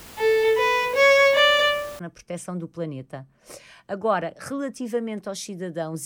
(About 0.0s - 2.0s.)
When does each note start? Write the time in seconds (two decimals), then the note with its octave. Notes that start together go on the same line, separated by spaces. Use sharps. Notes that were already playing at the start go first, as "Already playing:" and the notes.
0.18 A4
0.58 B4
0.96 C#5
1.35 D5